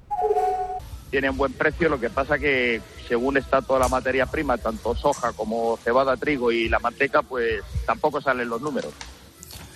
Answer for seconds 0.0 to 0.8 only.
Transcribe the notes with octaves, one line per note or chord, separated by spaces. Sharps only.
G#5
F#5
A4
G#4
F#5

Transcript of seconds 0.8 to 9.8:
Tienen buen precio. Lo que pasa que según está toda la materia prima, tanto soja como cebada, trigo y la manteca, pues tampoco salen los números.